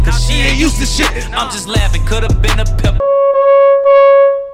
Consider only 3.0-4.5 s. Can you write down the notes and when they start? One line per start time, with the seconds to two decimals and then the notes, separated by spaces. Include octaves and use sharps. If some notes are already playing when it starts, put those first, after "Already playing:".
Already playing: C#5
3.34 C#5
3.85 C#5